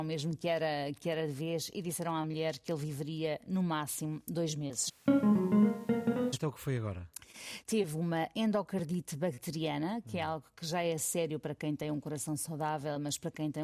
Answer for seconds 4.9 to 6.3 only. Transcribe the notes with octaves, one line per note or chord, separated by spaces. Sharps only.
C#4
G#3
F#3
G#3
A#3
A#3
A#3
B3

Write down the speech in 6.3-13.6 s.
Então o que foi agora? Teve uma endocardite bacteriana, que é Hum. algo que já é sério para quem tem um coração saudável, mas para quem tem